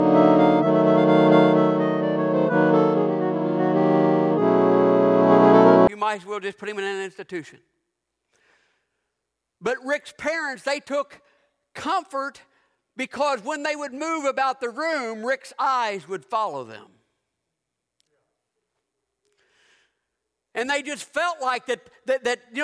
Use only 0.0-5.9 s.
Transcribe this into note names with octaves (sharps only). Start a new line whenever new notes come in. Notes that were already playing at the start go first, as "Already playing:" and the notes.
Already playing: D3 F#3 A#3 D#4
E5
F5
D#3 F#3 A3 E5
E5
E5
F5
F5
F5
E5
D#5
D5
C#5
C5
D#3 F#3 A#3 B4
A4
G#4
G4
F#4
E4
F4
F#4
G4
B2 F#3 A3 C#4 E4 G#4
G#4
G#4
A4
A#4